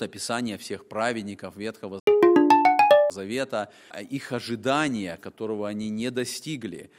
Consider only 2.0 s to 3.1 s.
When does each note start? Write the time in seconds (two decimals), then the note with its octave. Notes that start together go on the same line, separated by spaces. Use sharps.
2.07 G#4
2.23 F4
2.36 D4
2.50 A5
2.65 F#5
2.79 G#5
2.91 D5